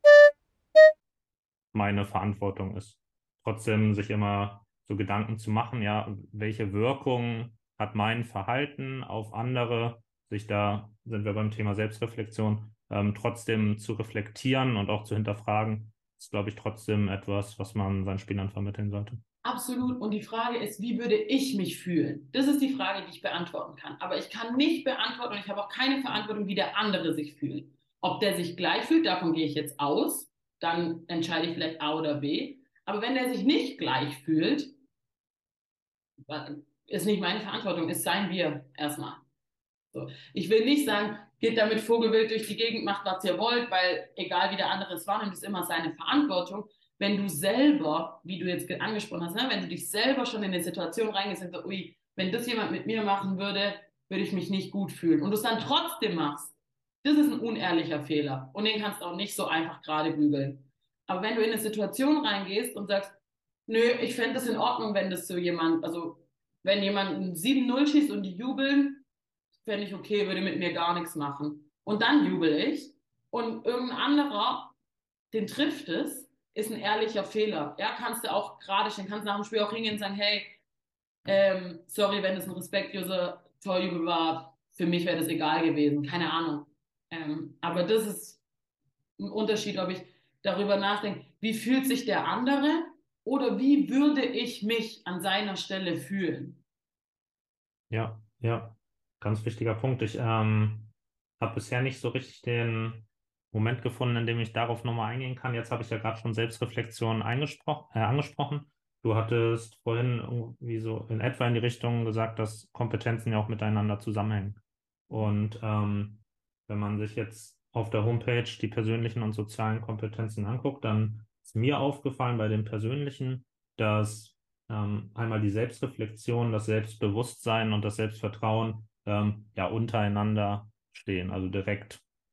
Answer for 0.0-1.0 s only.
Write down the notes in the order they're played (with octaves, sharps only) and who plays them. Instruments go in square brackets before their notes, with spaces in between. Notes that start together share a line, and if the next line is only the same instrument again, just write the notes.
[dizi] D5
D#5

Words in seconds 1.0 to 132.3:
meine Verantwortung ist. Trotzdem sich immer so Gedanken zu machen, ja, welche Wirkung hat mein Verhalten auf andere, sich da sind wir beim Thema Selbstreflexion, ähm, trotzdem zu reflektieren und auch zu hinterfragen, ist, glaube ich, trotzdem etwas, was man seinen Spielern vermitteln sollte. Absolut. Und die Frage ist, wie würde ich mich fühlen? Das ist die Frage, die ich beantworten kann. Aber ich kann nicht beantworten und ich habe auch keine Verantwortung, wie der andere sich fühlt. Ob der sich gleich fühlt, davon gehe ich jetzt aus. Dann entscheide ich vielleicht A oder B. Aber wenn der sich nicht gleich fühlt, ist nicht meine Verantwortung, ist sein Wir erstmal. So. Ich will nicht sagen, geht damit Vogelwild durch die Gegend, macht was ihr wollt, weil egal wie der andere es wahrnimmt, ist immer seine Verantwortung wenn du selber, wie du jetzt angesprochen hast, ne, wenn du dich selber schon in eine Situation reingehst und sagst, ui, wenn das jemand mit mir machen würde, würde ich mich nicht gut fühlen. Und du es dann trotzdem machst, das ist ein unehrlicher Fehler. Und den kannst du auch nicht so einfach gerade bügeln. Aber wenn du in eine Situation reingehst und sagst, nö, ich fände das in Ordnung, wenn das so jemand, also wenn jemand ein 7-0 schießt und die jubeln, fände ich okay, würde mit mir gar nichts machen. Und dann jubel ich und irgendein anderer, den trifft es ist ein ehrlicher Fehler. Ja, kannst du auch gerade stehen, kannst nach dem Spiel auch hingehen und sagen, hey, ähm, sorry, wenn es ein respektloser Torjubel war, für mich wäre das egal gewesen, keine Ahnung. Ähm, aber das ist ein Unterschied, ob ich darüber nachdenke, wie fühlt sich der andere oder wie würde ich mich an seiner Stelle fühlen? Ja, ja, ganz wichtiger Punkt. Ich ähm, habe bisher nicht so richtig den Moment gefunden, in dem ich darauf nochmal eingehen kann. Jetzt habe ich ja gerade schon Selbstreflexion äh, angesprochen. Du hattest vorhin irgendwie so in etwa in die Richtung gesagt, dass Kompetenzen ja auch miteinander zusammenhängen. Und ähm, wenn man sich jetzt auf der Homepage die persönlichen und sozialen Kompetenzen anguckt, dann ist mir aufgefallen bei den persönlichen, dass ähm, einmal die Selbstreflexion, das Selbstbewusstsein und das Selbstvertrauen ähm, ja untereinander stehen, also direkt